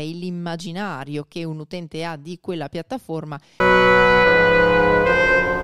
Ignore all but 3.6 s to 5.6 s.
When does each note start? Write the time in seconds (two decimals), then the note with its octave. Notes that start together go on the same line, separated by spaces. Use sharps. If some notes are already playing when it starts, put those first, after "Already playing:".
Already playing: B2 F#3 B4
4.25 G#2 F3
5.05 F#2 D3 F3 C5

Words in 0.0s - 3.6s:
e l'immaginario che un utente ha di quella piattaforma,